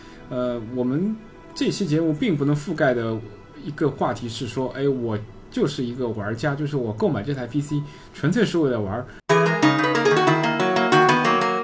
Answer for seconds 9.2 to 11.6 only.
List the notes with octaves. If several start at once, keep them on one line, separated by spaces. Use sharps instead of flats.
E3 G#4
G#3 A#4
C#3 D#4
C#3
B4
A#3 A#4
G#4
D#3
F#4
D#3 E4
A#3
F#3
A#3
D#3 F#4
D#3 B3
F#3 A#3
A#3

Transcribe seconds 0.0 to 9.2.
呃，我们这期节目并不能覆盖的一个话题是说，哎，我。就是一个玩家，就是我购买这台 PC 纯粹是为了玩。